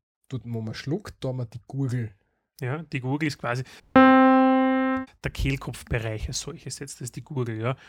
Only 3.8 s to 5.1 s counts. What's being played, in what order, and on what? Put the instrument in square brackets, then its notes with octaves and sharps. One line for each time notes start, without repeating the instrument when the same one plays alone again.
[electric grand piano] C4